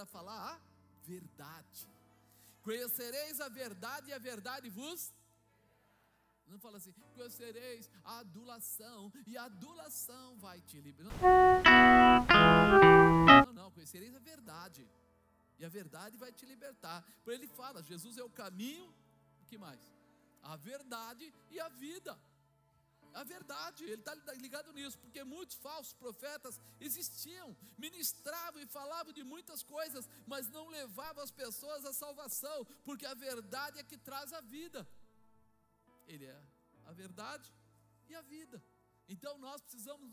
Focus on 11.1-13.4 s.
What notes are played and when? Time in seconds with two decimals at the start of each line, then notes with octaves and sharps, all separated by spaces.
11.23 F#4
11.66 B3 E4 F#4
12.31 E3 G#3 F4
12.68 G4
12.82 E3
13.28 B2 C#4 D#5 E5